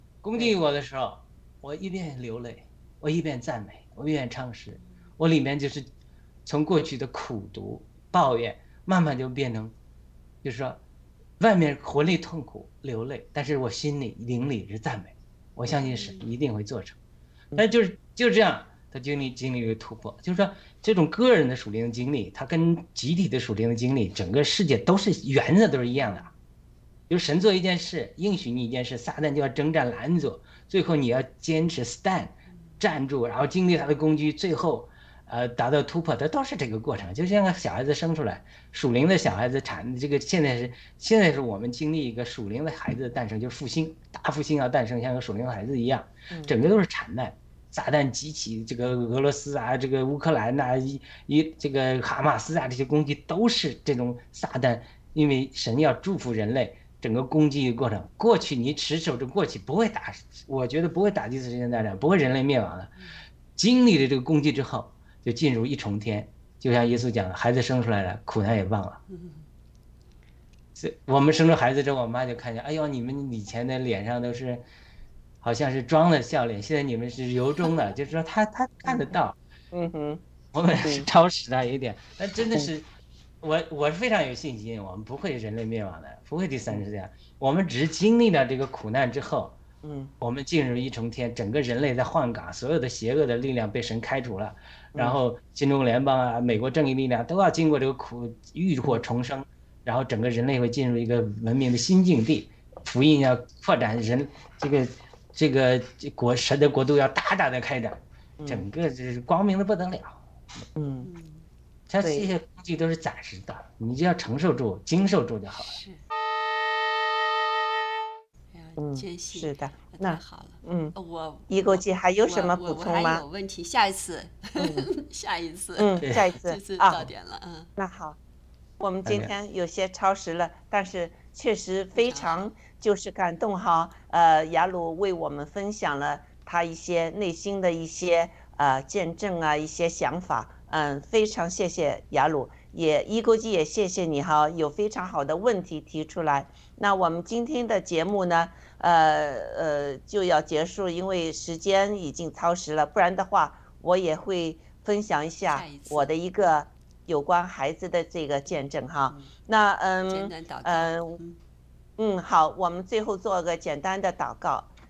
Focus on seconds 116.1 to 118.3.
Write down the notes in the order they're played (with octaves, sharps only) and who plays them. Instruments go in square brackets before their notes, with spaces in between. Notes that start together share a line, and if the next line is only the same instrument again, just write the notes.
[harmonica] A4 D#5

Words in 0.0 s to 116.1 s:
攻击我的时候，我一边流泪，我一边赞美，我一边唱诗，我里面就是从过去的苦读、抱怨，慢慢就变成，就是说，外面活力痛苦流泪，但是我心里灵里是赞美，我相信是一定会做成。那就是就这样，他经历经历了突破，就是说这种个人的属灵的经历，他跟集体的属灵的经历，整个世界都是原则都是一样的。就是神做一件事，应许你一件事，撒旦就要征战拦阻，最后你要坚持 stand，站住，然后经历他的攻击，最后，呃，达到突破，它都是这个过程。就像个小孩子生出来，属灵的小孩子产这个现在是现在是我们经历一个属灵的孩子的诞生，就是复兴大复兴要诞生，像个属灵的孩子一样，整个都是产难。撒旦激起这个俄罗斯啊，这个乌克兰呐，一一这个哈马斯啊，这些攻击都是这种撒旦，因为神要祝福人类。整个攻击的过程，过去你持守着过去不会打，我觉得不会打第四世界大战，不会人类灭亡的。经历了这个攻击之后，就进入一重天，就像耶稣讲的，孩子生出来了，苦难也忘了。这我们生出孩子之后，我妈就看见，哎呦，你们以前的脸上都是，好像是装的笑脸，现在你们是由衷的， 就是说他他看得到。嗯哼，我们是 超时代一点，但真的是。我我是非常有信心，我们不会人类灭亡的，不会第三次这样。我们只是经历了这个苦难之后，嗯，我们进入一重天，整个人类在换岗，所有的邪恶的力量被神开除了，然后新中国联邦啊，美国正义力量都要经过这个苦浴火重生，然后整个人类会进入一个文明的新境地，福音要扩展人这个这个国神的国度要大大的开展，整个就是光明的不得了，嗯。它这些工具都是暂时的，你就要承受住、经受住就好了。是，